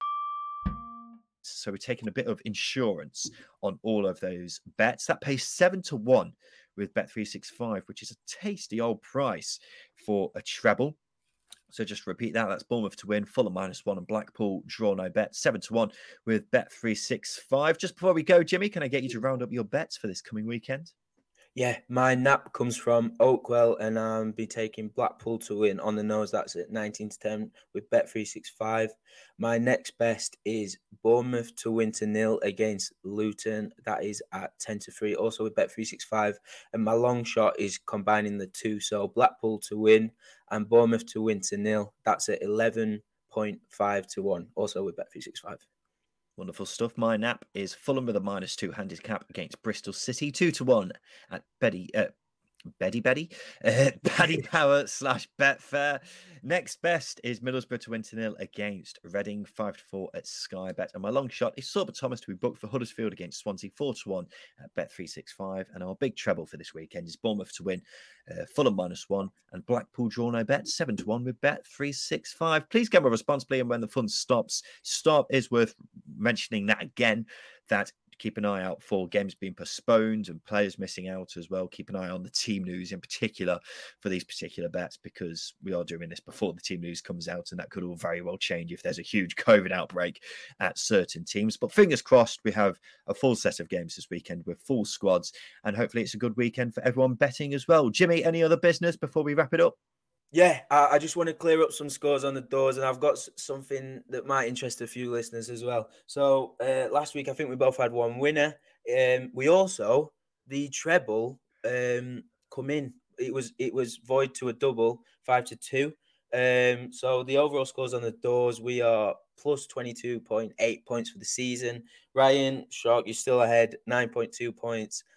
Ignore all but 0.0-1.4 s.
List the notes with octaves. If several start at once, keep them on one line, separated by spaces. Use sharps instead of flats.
D6
A#3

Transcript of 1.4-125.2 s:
So we're taking a bit of insurance on all of those bets. That pays seven to one with Bet365, which is a tasty old price for a treble. So just repeat that. That's Bournemouth to win, Fulham minus one, and Blackpool draw no bet, seven to one with Bet three six five. Just before we go, Jimmy, can I get you to round up your bets for this coming weekend? Yeah, my nap comes from Oakwell, and I'll be taking Blackpool to win on the nose. That's at 19 to 10 with Bet365. My next best is Bournemouth to win to nil against Luton. That is at 10 to 3, also with Bet365. And my long shot is combining the two. So Blackpool to win and Bournemouth to win to nil. That's at 11.5 to 1, also with Bet365. Wonderful stuff. My nap is Fulham with a minus two handicap against Bristol City, two to one at Betty. Uh, Betty Betty, uh, Paddy Power slash Betfair. Next best is Middlesbrough to win to nil against Reading, five to four at Sky Bet. And my long shot is Sorba Thomas to be booked for Huddersfield against Swansea, four to one at Bet three six five. And our big treble for this weekend is Bournemouth to win, uh, Fulham minus one, and Blackpool draw no bet, seven to one with Bet three six five. Please gamble responsibly, and when the fun stops, stop is worth mentioning that again. That keep an eye out for games being postponed and players missing out as well. Keep an eye on the team news in particular for these particular bets because we are doing this before the team news comes out, and that could all very well change if there's a huge COVID outbreak at certain teams. But fingers crossed, we have a full set of games this weekend with full squads, and hopefully it's a good weekend for everyone betting as well. Jimmy, any other business before we wrap it up? Yeah, I, I, just want to clear up some scores on the doors, and I've got something that might interest a few listeners as well. So uh, last week, I think we both had one winner. Um, we also the treble um, come in. It was it was void to a double, five to two. Um, so the overall scores on the doors, we are plus twenty two point eight points for the season. Ryan Shark, you're still ahead, nine point two points.